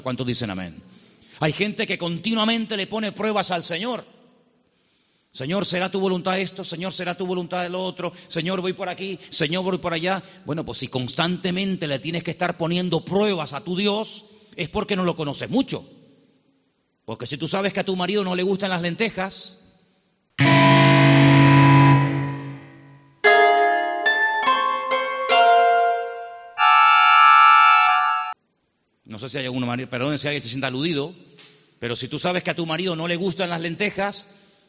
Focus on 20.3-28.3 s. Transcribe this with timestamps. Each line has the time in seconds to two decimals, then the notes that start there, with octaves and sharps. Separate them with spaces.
20.40 C#3 E4
23.24 D#4 F4 G#4
24.06 A5
24.43 C5 C#6
24.91 C5 C#6
25.29 A#4 C5 F5
26.58 F#5 G#5 A5 D6 E6 F6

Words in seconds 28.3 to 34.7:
no sé si hay marido, perdón si alguien se sienta aludido, pero si tú sabes que a tu marido no le gustan las lentejas,